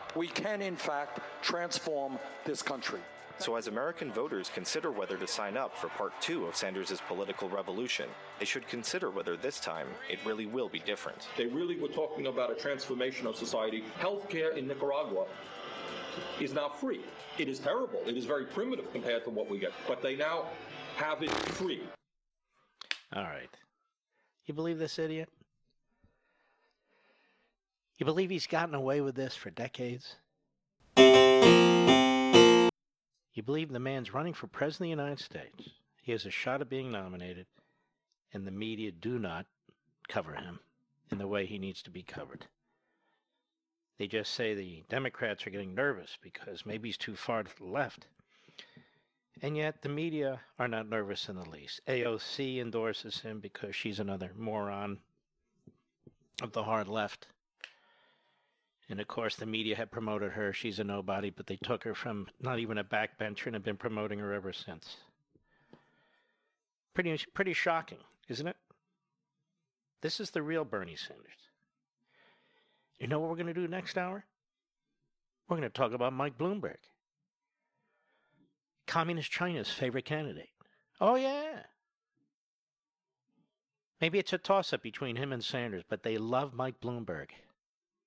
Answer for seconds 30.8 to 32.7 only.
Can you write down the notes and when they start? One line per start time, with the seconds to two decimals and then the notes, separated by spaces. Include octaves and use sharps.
30.97 C3 C4
31.14 C4
31.42 F3 A#3
31.88 C3
32.33 F3 A#3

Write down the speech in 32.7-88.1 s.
You believe the man's running for president of the United States? He has a shot at being nominated, and the media do not cover him in the way he needs to be covered. They just say the Democrats are getting nervous because maybe he's too far to the left. And yet the media are not nervous in the least. AOC endorses him because she's another moron of the hard left. And of course, the media had promoted her. She's a nobody, but they took her from not even a backbencher and have been promoting her ever since. Pretty, pretty shocking, isn't it? This is the real Bernie Sanders. You know what we're going to do next hour? We're going to talk about Mike Bloomberg, Communist China's favorite candidate. Oh, yeah. Maybe it's a toss up between him and Sanders, but they love Mike Bloomberg